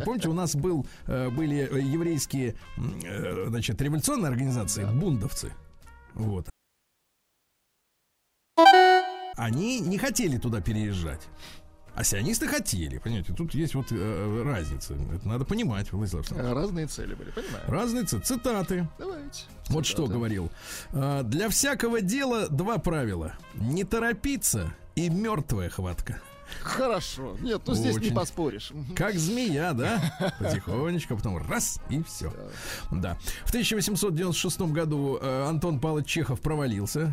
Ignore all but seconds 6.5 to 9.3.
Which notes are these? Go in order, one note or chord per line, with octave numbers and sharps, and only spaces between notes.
E4
G5
F#4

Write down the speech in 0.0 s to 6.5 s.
Помните, у нас был, э, были э, еврейские э, значит, революционные организации, бундовцы. Вот.